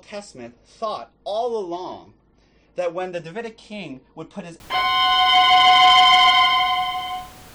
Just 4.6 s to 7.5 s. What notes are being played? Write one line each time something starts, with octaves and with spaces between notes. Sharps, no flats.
F#5 C6